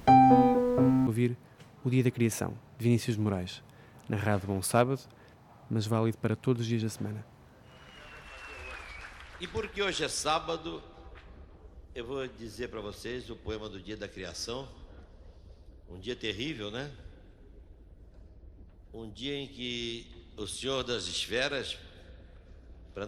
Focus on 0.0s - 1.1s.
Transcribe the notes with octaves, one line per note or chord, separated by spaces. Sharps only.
C3 G5
B3
B3
C3